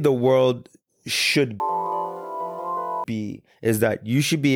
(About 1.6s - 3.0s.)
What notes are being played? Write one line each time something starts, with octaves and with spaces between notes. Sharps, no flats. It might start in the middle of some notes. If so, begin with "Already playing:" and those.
Already playing: D4 F4 G4 A4
F3 B4
F3
D5
B3
F5
E4
F3 B4
D5
F3 C5
A3 B4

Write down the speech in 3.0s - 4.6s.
be is that you should be